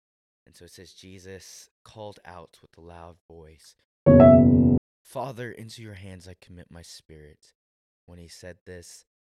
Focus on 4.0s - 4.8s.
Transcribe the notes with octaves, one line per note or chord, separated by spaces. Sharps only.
F#1 E2 B2 C#5
E5